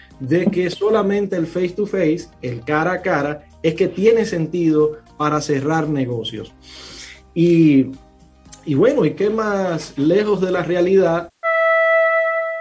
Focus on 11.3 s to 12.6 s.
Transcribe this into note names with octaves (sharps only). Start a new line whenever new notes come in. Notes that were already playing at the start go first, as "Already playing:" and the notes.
E5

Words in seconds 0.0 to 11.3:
de que solamente el face to face, el cara a cara, es que tiene sentido para cerrar negocios. Y, y bueno, ¿y qué más lejos de la realidad,